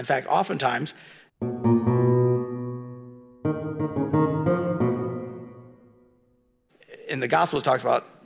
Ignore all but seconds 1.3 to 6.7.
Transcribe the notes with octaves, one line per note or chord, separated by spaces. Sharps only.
B2
A#2
B2
D#3
D#3
C#3
D#3
F3
B2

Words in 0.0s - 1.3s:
fact, oftentimes